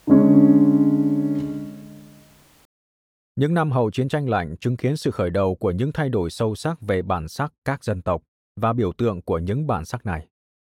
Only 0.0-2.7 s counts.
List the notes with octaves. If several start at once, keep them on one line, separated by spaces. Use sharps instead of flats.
D3 G#3 C#4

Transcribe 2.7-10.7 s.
Những năm hậu chiến tranh lạnh chứng kiến sự khởi đầu của những thay đổi sâu sắc về bản sắc các dân tộc và biểu tượng của những bản sắc này.